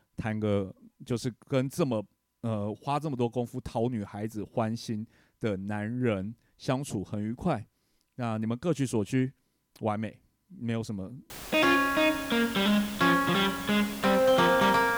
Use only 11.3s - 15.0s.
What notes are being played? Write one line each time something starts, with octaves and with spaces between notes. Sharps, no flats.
D#4
C#4 F4
D#4
A#3
G3
G#3
F3 C#4
F3
G3
G#3
G3 C4
C4
F3 A#3
G3 A#3
A#3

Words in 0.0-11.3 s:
谈个就是跟这么呃花这么多功夫讨女孩子欢心。的男人相处很愉快，那你们各取所需，完美，没有什么